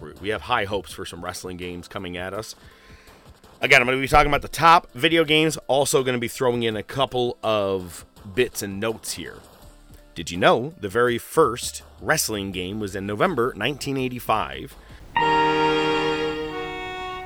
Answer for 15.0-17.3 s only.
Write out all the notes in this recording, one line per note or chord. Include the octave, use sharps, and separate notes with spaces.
D#3 G3 C#4 A#4 A#5
F#4